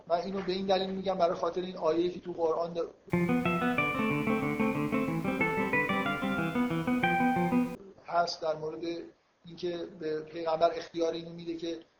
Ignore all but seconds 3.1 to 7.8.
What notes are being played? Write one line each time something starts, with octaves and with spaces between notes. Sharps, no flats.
F3
B3
F3 E5
B3
D3 D5
A3 C4
D3
A3 C4
D3
A3 C4
D3
A3 C4
E3
G3 C4
E3 A4
G3 C4
D3 B4
G3 C4 D5
D3 F5
G3 C4
E3
B3
E3
B3
F3 G5
B3
F3
B3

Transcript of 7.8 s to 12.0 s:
هست در مورد اینکه به پیغمبر اختیار اینو میده که